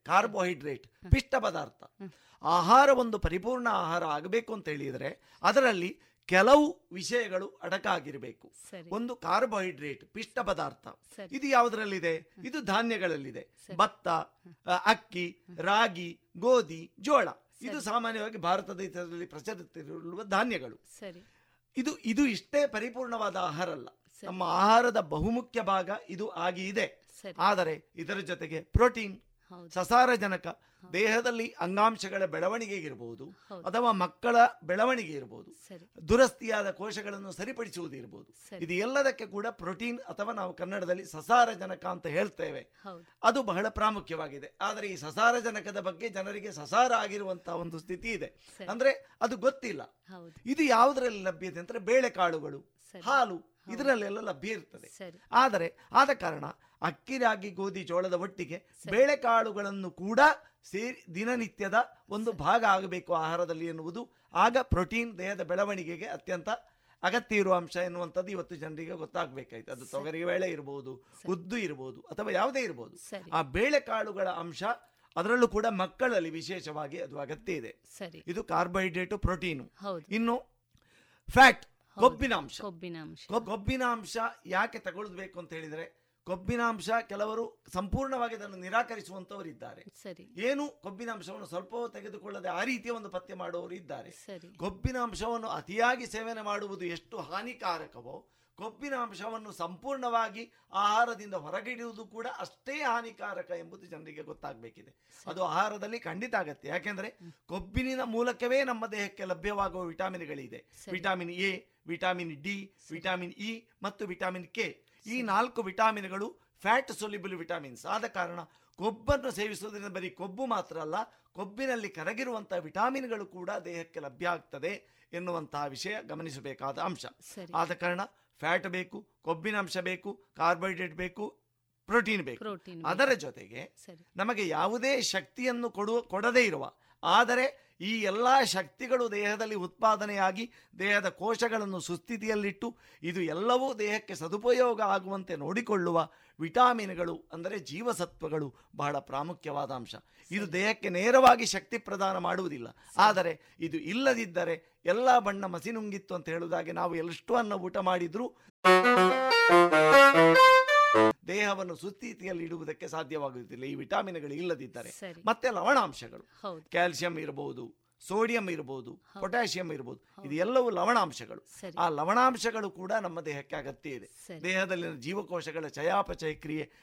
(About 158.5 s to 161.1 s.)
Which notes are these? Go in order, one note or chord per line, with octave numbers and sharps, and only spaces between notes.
F#3
B3
F#3
C4
A#4
F3
D#3
C#4
E3
C5
D5
A2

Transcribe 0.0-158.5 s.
ಕಾರ್ಬೋಹೈಡ್ರೇಟ್ ಪಿಷ್ಟ ಪದಾರ್ಥ ಆಹಾರ ಒಂದು ಪರಿಪೂರ್ಣ ಆಹಾರ ಆಗಬೇಕು ಅಂತ ಹೇಳಿದರೆ ಅದರಲ್ಲಿ ಕೆಲವು ವಿಷಯಗಳು ಅಡಕಾಗಿರಬೇಕು. ಒಂದು ಕಾರ್ಬೋಹೈಡ್ರೇಟ್ ಪಿಷ್ಟ ಪದಾರ್ಥ. ಇದು ಯಾವುದರಲ್ಲಿದೆ? ಇದು ಧಾನ್ಯಗಳಲ್ಲಿದೆ. ಭತ್ತ ಅಕ್ಕಿ ರಾಗಿ ಗೋಧಿ ಜೋಳ. ಇದು ಸಾಮಾನ್ಯವಾಗಿ ಭಾರತದ ದೇಶದಲ್ಲಿ ಪ್ರಚಲಿತವಿರುವ ಧಾನ್ಯಗಳು. ಇದು ಇದು ಇಷ್ಟೇ ಪರಿಪೂರ್ಣವಾದ ಆಹಾರ ಅಲ್ಲ. ನಮ್ಮ ಆಹಾರದ ಬಹುಮುಖ್ಯ ಭಾಗ ಇದು ಆಗಿ ಇದೆ. ಆದರೆ ಇದರ ಜೊತೆಗೆ ಪ್ರೋಟೀನ್. ಸಸಾರಜನಕ ದೇಹದಲ್ಲಿ ಅಂಗಾಂಶಗಳ ಬೆಳವಣಿಗೆ ಇರಬಹುದು ಅಥವಾ ಮಕ್ಕಳ ಬೆಳವಣಿಗೆ ಇರಬಹುದು ದುರಸ್ತಿಯಾದ ಕೋಶಗಳನ್ನು ಸರಿಪಡಿಸುವುದು ಇರಬಹುದು ಇದು ಎಲ್ಲದಕ್ಕೆ ಕೂಡ ಪ್ರೋಟೀನ್ ಅಥವಾ ನಾವು ಕನ್ನಡದಲ್ಲಿ ಸಸಾರಜನಕ ಅಂತ ಹೇಳ್ತೇವೆ. ಅದು ಬಹಳ ಪ್ರಾಮುಖ್ಯವಾಗಿದೆ. ಆದರೆ ಈ ಸಸಾರಜನಕದ ಬಗ್ಗೆ ಜನರಿಗೆ ಸಸಾರ ಆಗಿರುವಂತಹ ಒಂದು ಸ್ಥಿತಿ ಇದೆ. ಅಂದ್ರೆ ಅದು ಗೊತ್ತಿಲ್ಲ. ಇದು ಯಾವುದರಲ್ಲಿ ಲಭ್ಯತೆ ಅಂದ್ರೆ ಬೇಳೆಕಾಳುಗಳು. ಹಾಲು ಇದರಲ್ಲೆಲ್ಲ ಲಭ್ಯ ಇರ್ತದೆ. ಆದರೆ ಆದ ಕಾರಣ ಅಕ್ಕಿ ರಾಗಿ ಗೋಧಿ ಜೋಳದ ಒಟ್ಟಿಗೆ ಬೇಳೆಕಾಳುಗಳನ್ನು ಕೂಡ ಸೇರಿ ದಿನನಿತ್ಯದ ಒಂದು ಭಾಗ ಆಗಬೇಕು ಆಹಾರದಲ್ಲಿ ಎನ್ನುವುದು. ಆಗ ಪ್ರೋಟೀನ್ ದೇಹದ ಬೆಳವಣಿಗೆಗೆ ಅತ್ಯಂತ ಅಗತ್ಯ ಇರುವ ಅಂಶ ಎನ್ನುವಂಥದ್ದು ಇವತ್ತು ಜನರಿಗೆ ಗೊತ್ತಾಗಬೇಕಾಯ್ತು. ಅದು ತೊಗರಿ ಬೇಳೆ ಇರಬಹುದು ಉದ್ದು ಇರಬಹುದು ಅಥವಾ ಯಾವುದೇ ಇರಬಹುದು ಆ ಬೇಳೆಕಾಳುಗಳ ಅಂಶ ಅದರಲ್ಲೂ ಕೂಡ ಮಕ್ಕಳಲ್ಲಿ ವಿಶೇಷವಾಗಿ ಅದು ಅಗತ್ಯ ಇದೆ. ಇದು ಕಾರ್ಬೋಹೈಡ್ರೇಟು ಪ್ರೋಟೀನು. ಇನ್ನು ಫ್ಯಾಟ್ ಕೊಬ್ಬಿನ ಅಂಶ. ಕೊಬ್ಬಿನ ಅಂಶ ಯಾಕೆ ತಗೊಳ್ಬೇಕು ಅಂತ ಹೇಳಿದ್ರೆ ಕೊಬ್ಬಿನಾಂಶ ಕೆಲವರು ಸಂಪೂರ್ಣವಾಗಿ ಅದನ್ನು ನಿರಾಕರಿಸುವಂತವರಿದ್ದಾರೆ. ಸರಿ. ಏನು ಕೊಬ್ಬಿನಾಂಶವನ್ನು ಸ್ವಲ್ಪವೂ ತೆಗೆದುಕೊಳ್ಳದೆ ಆ ರೀತಿಯ ಒಂದು ಪತ್ತೆ ಮಾಡುವವರು ಇದ್ದಾರೆ. ಕೊಬ್ಬಿನಾಂಶವನ್ನು ಅತಿಯಾಗಿ ಸೇವನೆ ಮಾಡುವುದು ಎಷ್ಟು ಹಾನಿಕಾರಕವೋ ಕೊಬ್ಬಿನ ಅಂಶವನ್ನು ಸಂಪೂರ್ಣವಾಗಿ ಆಹಾರದಿಂದ ಹೊರಗಿಡುವುದು ಕೂಡ ಅಷ್ಟೇ ಹಾನಿಕಾರಕ ಎಂಬುದು ಜನರಿಗೆ ಗೊತ್ತಾಗಬೇಕಿದೆ. ಅದು ಆಹಾರದಲ್ಲಿ ಖಂಡಿತ ಆಗತ್ತೆ. ಯಾಕೆಂದ್ರೆ ಕೊಬ್ಬಿನ ಮೂಲಕವೇ ನಮ್ಮ ದೇಹಕ್ಕೆ ಲಭ್ಯವಾಗುವ ವಿಟಾಮಿನ್ಗಳಿದೆ. Vitamin A vitamin D vitamin E ಮತ್ತು ವಿಟಾಮಿನ್ ಕೆ. ಈ ನಾಲ್ಕು ವಿಟಾಮಿನ್ಗಳು ಫ್ಯಾಟ್ ಸೊಲ್ಯುಬಲ್ ವಿಟಾಮಿನ್ಸ್ ಆದ ಕಾರಣ ಕೊಬ್ಬನ್ನು ಸೇವಿಸುವುದರಿಂದ ಬರೀ ಕೊಬ್ಬು ಮಾತ್ರ ಅಲ್ಲ ಕೊಬ್ಬಿನಲ್ಲಿ ಕರಗಿರುವಂತಹ ವಿಟಾಮಿನ್ಗಳು ಕೂಡ ದೇಹಕ್ಕೆ ಲಭ್ಯ ಆಗ್ತದೆ ಎನ್ನುವಂತಹ ವಿಷಯ ಗಮನಿಸಬೇಕಾದ ಅಂಶ. ಆದ ಕಾರಣ ಫ್ಯಾಟ್ ಬೇಕು ಕೊಬ್ಬಿನ ಅಂಶ ಬೇಕು ಕಾರ್ಬೋಹೈಡ್ರೇಟ್ ಬೇಕು ಪ್ರೋಟೀನ್ ಬೇಕು. ಅದರ ಜೊತೆಗೆ ನಮಗೆ ಯಾವುದೇ ಶಕ್ತಿಯನ್ನು ಕೊಡುವ ಕೊಡದೇ ಇರುವ ಆದರೆ ಈ ಎಲ್ಲ ಶಕ್ತಿಗಳು ದೇಹದಲ್ಲಿ ಉತ್ಪಾದನೆಯಾಗಿ ದೇಹದ ಕೋಶಗಳನ್ನು ಸುಸ್ಥಿತಿಯಲ್ಲಿಟ್ಟು ಇದು ಎಲ್ಲವೂ ದೇಹಕ್ಕೆ ಸದುಪಯೋಗ ಆಗುವಂತೆ ನೋಡಿಕೊಳ್ಳುವ ವಿಟಾಮಿನ್ಗಳು ಅಂದರೆ ಜೀವಸತ್ವಗಳು ಬಹಳ ಪ್ರಾಮುಖ್ಯವಾದ ಅಂಶ. ಇದು ದೇಹಕ್ಕೆ ನೇರವಾಗಿ ಶಕ್ತಿ ಪ್ರದಾನ ಮಾಡುವುದಿಲ್ಲ. ಆದರೆ ಇದು ಇಲ್ಲದಿದ್ದರೆ ಎಲ್ಲ ಬಣ್ಣ ಮಸಿನುಂಗಿತ್ತು ಅಂತ ಹೇಳುವುದಾಗಿ ನಾವು ಎಷ್ಟು ಅನ್ನ ಊಟ ಮಾಡಿದರೂ